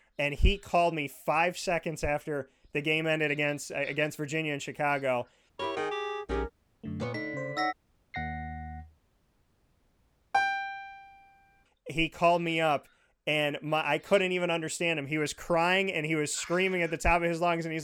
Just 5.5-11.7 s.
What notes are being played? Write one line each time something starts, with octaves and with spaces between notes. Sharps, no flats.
E4 G4 A#4 C#5 B5
D#3 G#4 G5
G4
A#1 D#3 C#4 G4 G#4 A#4
F#2 D3 A3
A#2 B3 C#5
D3 D#4 B6
C#3 C5
D#4 C#5 F#5 E6 A#6 B6
D#2 F#5 A#6 C7
G5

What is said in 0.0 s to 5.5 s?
And he called me five seconds after the game ended against against Virginia and Chicago.